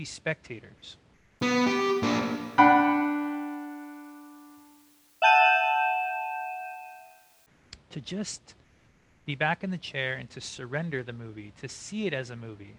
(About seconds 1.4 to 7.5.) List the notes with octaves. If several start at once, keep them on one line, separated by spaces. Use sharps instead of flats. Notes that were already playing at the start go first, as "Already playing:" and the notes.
B3
G4
A#3 D4
D4 F#5 G5 B5
E5 F#5 A5 G6 D#7 E7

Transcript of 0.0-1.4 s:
spectators,